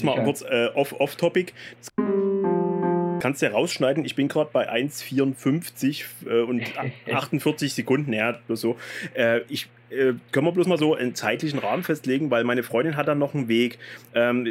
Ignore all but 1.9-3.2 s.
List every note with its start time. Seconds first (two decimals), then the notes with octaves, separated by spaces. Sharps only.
1.98 G#3
2.06 G3
2.44 F3
2.82 F3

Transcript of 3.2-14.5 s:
kannst du ja rausschneiden. Ich bin gerade bei 1,54 äh, und 48 Sekunden. Ja, bloß so. Äh, ich äh, können wir bloß mal so einen zeitlichen Rahmen festlegen, weil meine Freundin hat dann noch einen Weg. Ähm,